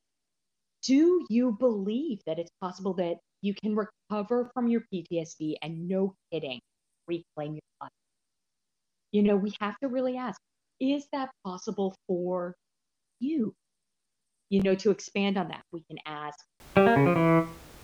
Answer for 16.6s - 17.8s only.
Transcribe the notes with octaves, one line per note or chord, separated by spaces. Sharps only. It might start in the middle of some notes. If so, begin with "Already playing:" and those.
G3
A#3
C#3
F3
E3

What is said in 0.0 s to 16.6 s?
do you believe that it's possible that you can recover from your PTSD and no kidding, reclaim your life? You know, we have to really ask, is that possible for you? You know, to expand on that, we can ask,